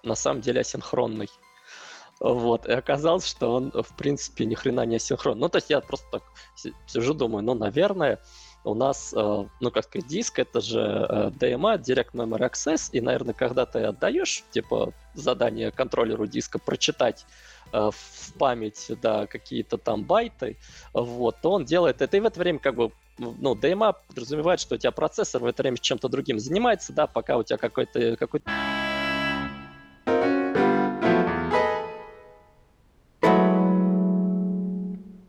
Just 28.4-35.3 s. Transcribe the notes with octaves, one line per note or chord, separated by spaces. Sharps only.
C#2 E4
C4 D#4 F4 A#4
C#4 F#4
D3 G3 B3 F4
F3 F#3 A3 B3 E4 F4
E2
G#4 A4 B4 D#5
F#3 G#3 A3 E4 A4 B4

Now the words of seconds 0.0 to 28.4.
на самом деле асинхронный. Вот, и оказалось, что он, в принципе, ни хрена не асинхронный. Ну, то есть я просто так сижу, думаю, ну, наверное, у нас, э, ну, как сказать, диск, это же э, DMA, Direct Memory Access, и, наверное, когда ты отдаешь, типа, задание контроллеру диска прочитать в память, да, какие-то там байты, вот, то он делает это, и в это время как бы ну, DMA подразумевает, что у тебя процессор в это время чем-то другим занимается, да, пока у тебя какой-то какой